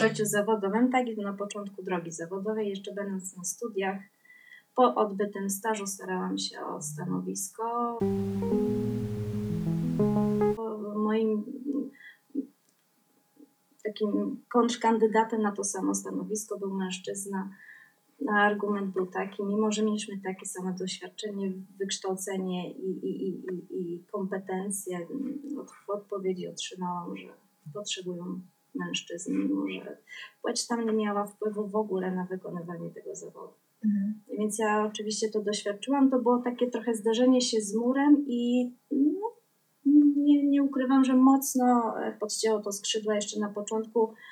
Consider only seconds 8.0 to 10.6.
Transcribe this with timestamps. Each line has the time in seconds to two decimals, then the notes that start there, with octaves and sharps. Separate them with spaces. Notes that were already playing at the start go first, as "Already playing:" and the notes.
8.01 G#2 G3 G4
8.18 G#2
8.35 G3
8.42 A#4
8.51 G#3 B3 G#4
8.68 A#2
8.84 A#2
9.01 G#2
9.17 G#2
9.33 G#3
9.50 E3
9.66 E3
9.84 B3
9.99 C#3 G#3 G#4
10.16 G#3
10.41 G#4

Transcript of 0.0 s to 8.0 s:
w życiu zawodowym, tak i na początku drogi zawodowej, jeszcze będąc na studiach. Po odbytym stażu starałam się o stanowisko.